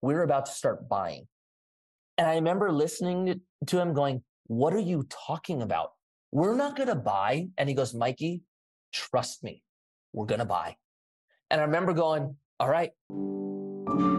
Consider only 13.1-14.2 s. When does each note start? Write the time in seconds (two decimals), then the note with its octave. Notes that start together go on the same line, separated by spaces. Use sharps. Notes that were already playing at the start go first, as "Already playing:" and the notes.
Already playing: D3 G3 B3 D4
13.87 D3 F#3 A3 C#4 D6